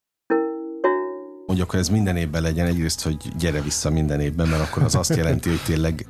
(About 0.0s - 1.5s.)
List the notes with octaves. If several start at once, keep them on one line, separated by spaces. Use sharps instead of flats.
C#4 E4 A#4
D4 F#4 C#5 E5 A#5